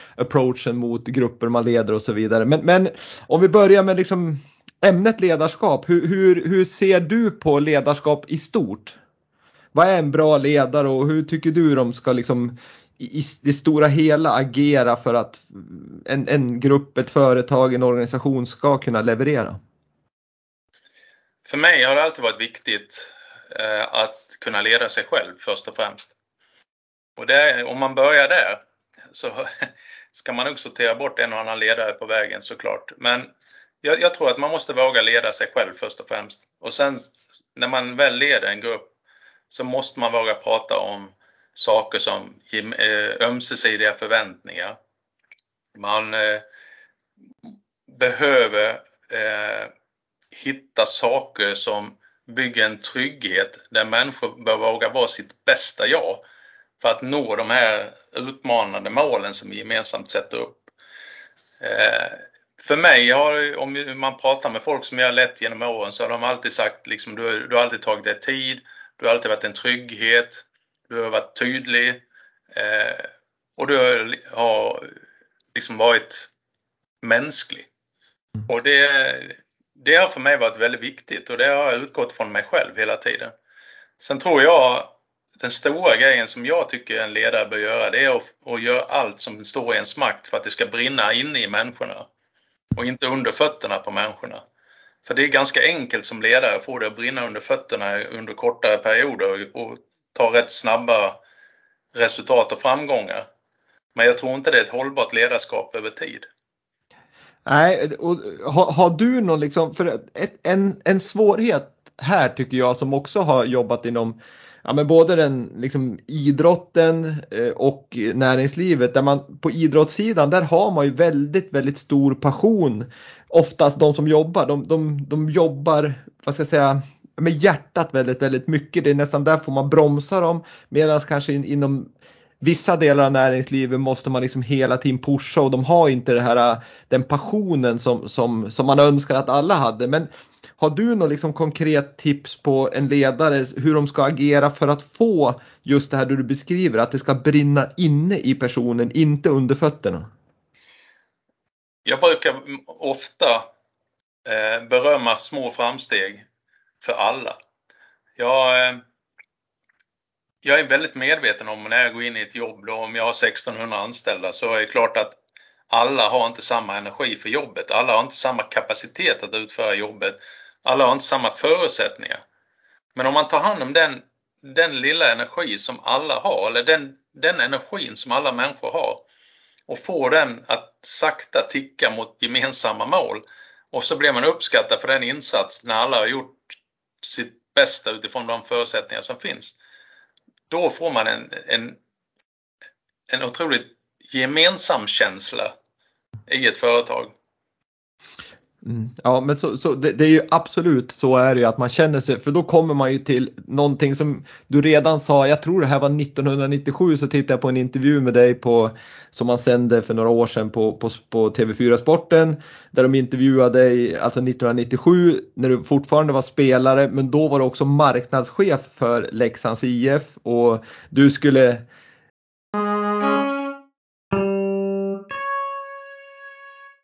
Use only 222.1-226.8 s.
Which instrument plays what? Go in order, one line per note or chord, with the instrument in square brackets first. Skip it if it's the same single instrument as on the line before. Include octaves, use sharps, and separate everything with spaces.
[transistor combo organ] G#3
[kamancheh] C#4
[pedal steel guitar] G3
C#5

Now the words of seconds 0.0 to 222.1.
approachen mot grupper man leder och så vidare. Men, men om vi börjar med liksom ämnet ledarskap, hur, hur, hur ser du på ledarskap i stort? Vad är en bra ledare och hur tycker du de ska liksom i det stora hela agera för att en, en grupp, ett företag, en organisation ska kunna leverera? För mig har det alltid varit viktigt eh, att kunna leda sig själv först och främst. Och det, om man börjar där så ska man nog sortera bort en och annan ledare på vägen såklart. Men jag, jag, tror att man måste våga leda sig själv först och främst. Och sen när man väl leder en grupp så måste man våga prata om saker som eh, ömsesidiga förväntningar. Man eh, behöver eh, hitta saker som bygger en trygghet där människor bör våga vara sitt bästa jag för att nå de här utmanande målen som vi gemensamt sätter upp. För mig, har, om man pratar med folk som jag har lett genom åren, så har de alltid sagt liksom, du, du har alltid tagit dig tid, du har alltid varit en trygghet, du har varit tydlig eh, och du har liksom varit mänsklig. Mm. Och det, det har för mig varit väldigt viktigt och det har jag utgått från mig själv hela tiden. Sen tror jag den stora grejen som jag tycker en ledare bör göra det är att, att göra allt som står i ens makt för att det ska brinna inne i människorna och inte under fötterna på människorna. För det är ganska enkelt som ledare att få det att brinna under fötterna under kortare perioder och ta rätt snabba resultat och framgångar. Men jag tror inte det är ett hållbart ledarskap över tid. Nej, och har, har du någon liksom, för ett, en, en svårighet här tycker jag som också har jobbat inom ja, men både den liksom, idrotten eh, och näringslivet där man på idrottssidan där har man ju väldigt väldigt stor passion. Oftast de som jobbar, de, de, de jobbar, vad ska jag säga, med hjärtat väldigt, väldigt mycket. Det är nästan där får man bromsa dem. Medan kanske in, inom vissa delar av näringslivet måste man liksom hela tiden pusha och de har inte det här, äh, den passionen som, som, som man önskar att alla hade. Men har du något liksom konkret tips på en ledare hur de ska agera för att få just det här du beskriver, att det ska brinna inne i personen, inte under fötterna? Jag brukar ofta eh, berömma små framsteg för alla. Jag, eh, jag är väldigt medveten om när jag går in i ett jobb, då, om jag har 1600 anställda, så är det klart att alla har inte samma energi för jobbet. Alla har inte samma kapacitet att utföra jobbet. Alla har inte samma förutsättningar. Men om man tar hand om den, den lilla energi som alla har, eller den, den energin som alla människor har och får den att sakta ticka mot gemensamma mål och så blir man uppskattad för den insats när alla har gjort sitt bästa utifrån de förutsättningar som finns. Då får man en, en, en otroligt gemensam känsla i ett företag. Mm. Ja men så, så det, det, är ju absolut så är det ju att man känner sig, för då kommer man ju till någonting som du redan sa, jag tror det här var 1997 så tittade jag på en intervju med dig på, som man sände för några år sedan på, på, på TV4 Sporten där de intervjuade dig alltså 1997 när du fortfarande var spelare men då var du också marknadschef för Leksands IF och du skulle